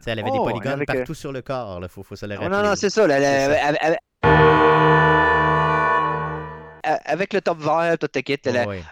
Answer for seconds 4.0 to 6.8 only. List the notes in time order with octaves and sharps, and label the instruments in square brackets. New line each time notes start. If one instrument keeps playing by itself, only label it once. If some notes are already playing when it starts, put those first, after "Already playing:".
[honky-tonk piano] D#2 [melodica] A3 B4 D5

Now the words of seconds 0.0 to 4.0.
Elle avait oh, des polygones avec, euh, partout sur le corps. Il faut, faut se le Oh, rappeler. non, non, c'est ça. la- la-